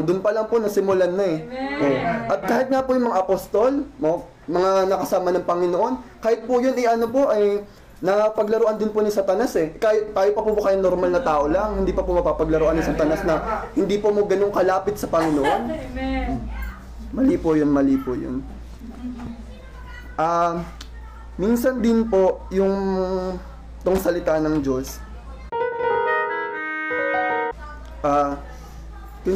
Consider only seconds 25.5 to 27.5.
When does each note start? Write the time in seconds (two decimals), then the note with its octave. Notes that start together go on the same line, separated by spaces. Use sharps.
25.52 A#4
25.60 B4
25.72 A#4
25.79 B4
25.83 A#4
25.90 G#4
25.94 A#4
26.06 B4 D#5
26.29 E4
26.52 D#4
26.90 B4
26.98 C#5
27.14 F#5
27.30 A#4